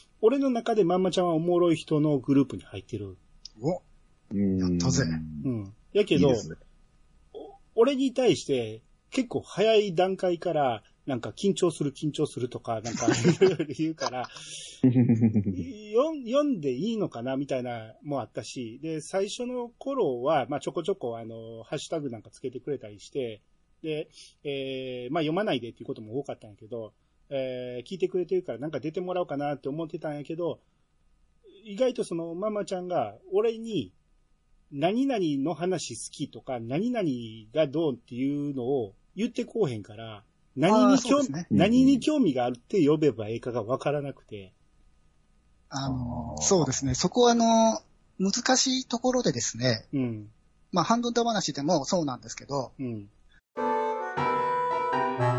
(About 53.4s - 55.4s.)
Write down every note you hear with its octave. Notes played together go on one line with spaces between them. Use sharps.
B3 A4 C5 D5
F#4
D#2 A#4 B4 E6
A#4 E5
C3 G5 A#5
B2 G#5 E6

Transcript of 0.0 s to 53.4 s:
俺の中でまんまちゃんはおもろい人のグループに入ってる。お、うんやったぜうん。やけど、いいね。俺に対して結構早い段階から、なんか緊張する緊張するとか、なんかいろいろ言うから、読ん読んでいいのかなみたいなもあったし、で、最初の頃は、まあちょこちょこあの、ハッシュタグなんかつけてくれたりして、で、えー、まあ読まないでっていうことも多かったんやけど、えー、聞いてくれてるからなんか出てもらおうかなって思ってたんやけど、意外とそのママちゃんが俺に何々の話好きとか、何々がどうっていうのを言ってこうへんから、何に興味、ね何に興味があるって呼べばええかがわからなくて。あのそうですね。そこはあの、難しいところでですね、うん。まあ、ハンドンダ話でもそうなんですけど、うん。